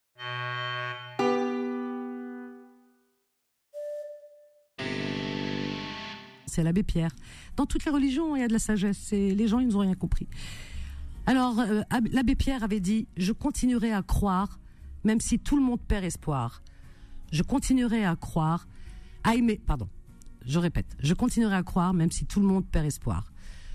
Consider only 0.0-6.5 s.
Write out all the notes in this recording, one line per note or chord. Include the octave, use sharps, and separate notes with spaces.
B2 D#5
B3 G4
D5
G1 C3 G#3 A3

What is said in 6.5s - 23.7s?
c'est l'abbé Pierre. Dans toutes les religions il y a de la sagesse et les gens ils n'ont rien compris. Alors euh, l'abbé Pierre avait dit, je continuerai à croire même si tout le monde perd espoir. Je continuerai à croire, à aimer, pardon, je répète, je continuerai à croire même si tout le monde perd espoir.